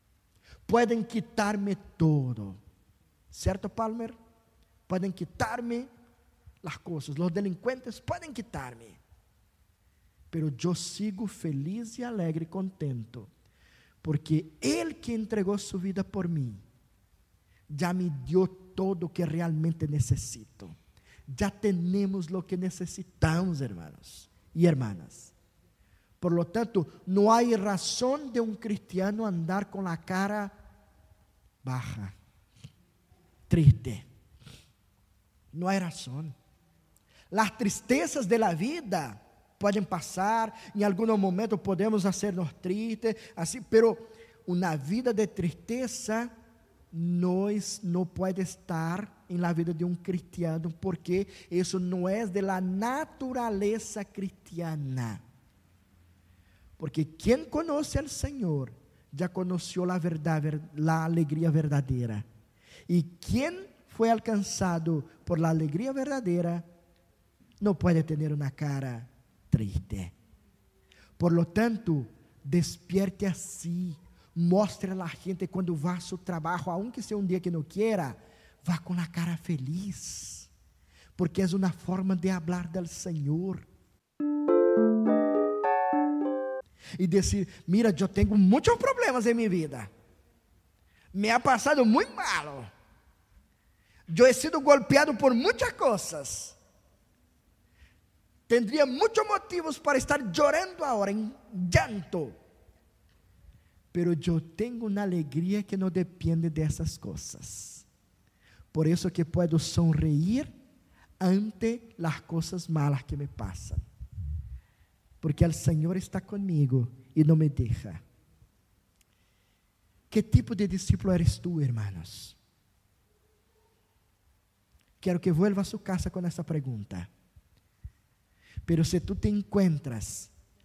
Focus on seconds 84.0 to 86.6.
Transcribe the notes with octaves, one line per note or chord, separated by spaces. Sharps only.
D4
F4 A4 C5
A3
D4 G4 B4 D#5
G#4
C#5 F#5 A5
D4
G4 C5